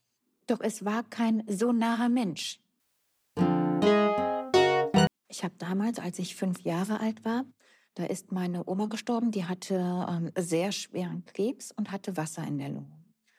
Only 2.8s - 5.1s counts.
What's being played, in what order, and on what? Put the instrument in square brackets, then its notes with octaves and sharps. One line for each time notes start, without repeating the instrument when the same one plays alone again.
[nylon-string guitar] D3 F3 C4
[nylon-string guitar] G#3 E4 [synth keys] G#4 D#5
[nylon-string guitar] C4
[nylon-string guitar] C#3 A#4 D#5 [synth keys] F#4
[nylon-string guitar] E3 F#5 [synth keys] G3 A#5 F#6